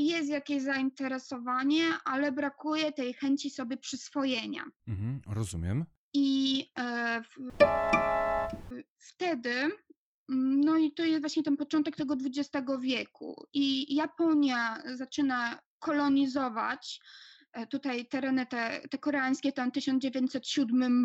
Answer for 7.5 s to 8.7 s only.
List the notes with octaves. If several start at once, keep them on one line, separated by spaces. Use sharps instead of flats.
G#3 C#4 D5 E5 A5
D6